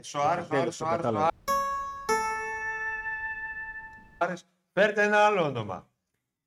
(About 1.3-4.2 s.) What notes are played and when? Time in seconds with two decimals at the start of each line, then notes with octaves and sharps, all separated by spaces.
1.48 C#5
2.09 A4 A5